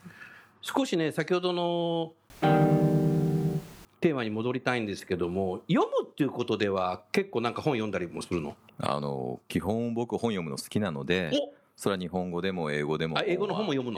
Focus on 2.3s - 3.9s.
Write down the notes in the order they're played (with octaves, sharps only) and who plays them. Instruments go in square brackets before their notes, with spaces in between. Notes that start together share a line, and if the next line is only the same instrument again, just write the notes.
[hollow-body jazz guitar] E2 D3 D#3 G3 G5